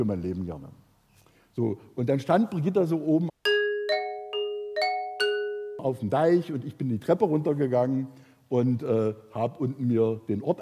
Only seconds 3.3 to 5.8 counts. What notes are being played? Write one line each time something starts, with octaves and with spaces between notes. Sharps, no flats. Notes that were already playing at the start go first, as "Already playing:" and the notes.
G#4 G#6
D#5 F#5
G#4
D#5
F#5
G#4 F#6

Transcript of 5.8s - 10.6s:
auf dem Deich und ich bin die Treppe runtergegangen und äh, habe unten mir den Ort